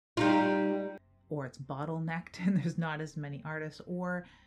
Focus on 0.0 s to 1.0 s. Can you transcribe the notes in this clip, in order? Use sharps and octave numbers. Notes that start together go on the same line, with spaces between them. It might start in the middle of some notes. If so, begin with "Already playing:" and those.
G3 D#4 F4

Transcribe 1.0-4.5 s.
or it's bottlenecked and there's not as many artists or